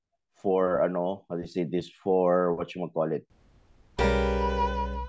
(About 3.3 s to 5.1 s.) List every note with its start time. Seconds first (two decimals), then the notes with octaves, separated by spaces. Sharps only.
3.99 B1 C#3 G3 G4 A#4 B4